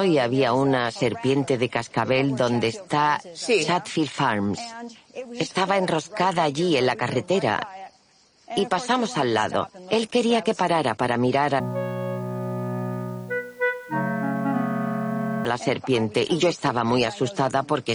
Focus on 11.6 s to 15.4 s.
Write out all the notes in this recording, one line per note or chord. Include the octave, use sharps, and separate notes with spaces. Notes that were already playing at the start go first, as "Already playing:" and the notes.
Already playing: B2 F#3 B3
C#5
B4
B4
C#3 F#3 A3 D#4
C#4
C#4
B3